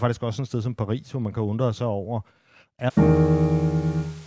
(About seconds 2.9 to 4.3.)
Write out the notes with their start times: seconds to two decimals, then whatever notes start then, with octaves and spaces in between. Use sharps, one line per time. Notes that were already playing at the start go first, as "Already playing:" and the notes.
2.97 E2 D#3